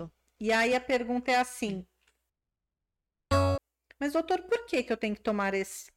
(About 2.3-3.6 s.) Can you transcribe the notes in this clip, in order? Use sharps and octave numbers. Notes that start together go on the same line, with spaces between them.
F#2 C#4 E5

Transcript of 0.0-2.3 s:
Sim. E aí a pergunta é assim: